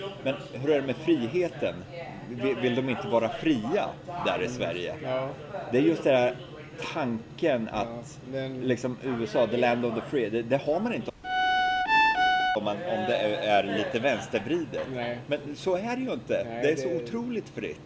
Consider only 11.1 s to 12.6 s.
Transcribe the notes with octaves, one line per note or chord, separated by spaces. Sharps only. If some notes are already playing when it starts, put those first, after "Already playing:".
F#5
A5
F#5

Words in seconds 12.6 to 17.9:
om, man, om det är, är lite vänstervridet. Nej. Men så är det ju inte. Nej, det är så det- otroligt fritt.